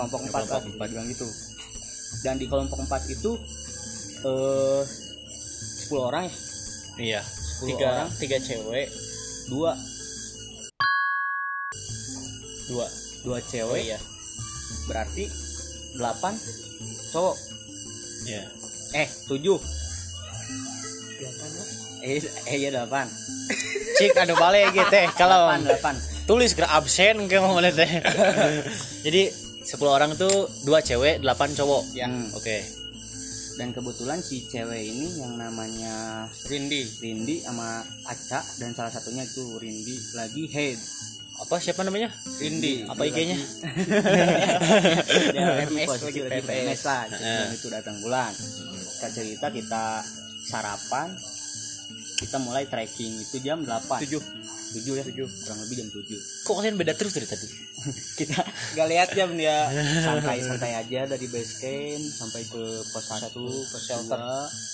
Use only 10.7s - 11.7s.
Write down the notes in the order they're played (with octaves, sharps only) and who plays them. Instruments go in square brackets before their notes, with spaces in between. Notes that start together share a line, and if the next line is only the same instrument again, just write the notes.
[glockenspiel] C#6 F#6 G#6